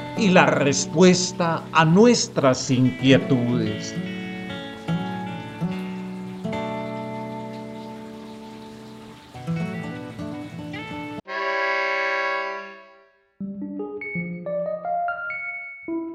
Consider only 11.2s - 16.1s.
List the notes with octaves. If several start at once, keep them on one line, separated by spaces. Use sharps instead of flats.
G3 E4 C#5
G3
D4
G#4
C#7
F3
D5
D#5
F5
F6
C#7
E4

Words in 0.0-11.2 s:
y la respuesta a nuestras inquietudes.